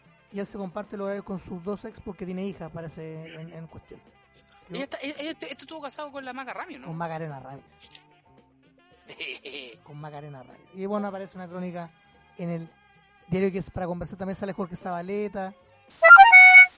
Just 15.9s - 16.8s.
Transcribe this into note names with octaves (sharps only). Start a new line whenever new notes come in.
E5
F6
G5
A#5
F#5